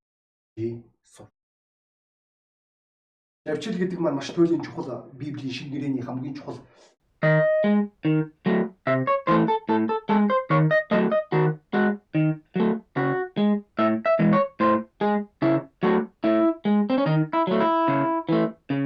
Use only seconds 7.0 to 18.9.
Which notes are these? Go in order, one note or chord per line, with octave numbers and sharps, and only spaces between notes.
D#3 D#5
G#3
D#3
F#3 A3
C3 E5
C#5
E3 A3 C5
A4
A2 A4
A4
G#3 A4
C5
D#3 C#5
D#5
F#3 A3 D#5
D#5
D#3 F#4
G#3 F#4
D#3
F#3 A3
C#3 F#4
G#3
A2 E5
E5
E3 G#3
C#5
A2 C5
G#3 G#4
C#3 E4
F#3 A3 F#4
A2 E4
G#3
C4
C#4
D#3 D#4
E4
F#3 A3
E4
C#3
E3 A3
C#3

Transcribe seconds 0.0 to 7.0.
Сур. Явчил гэдэг маань маш туйлын чухал Библийн шингэрэний хамгийн чухал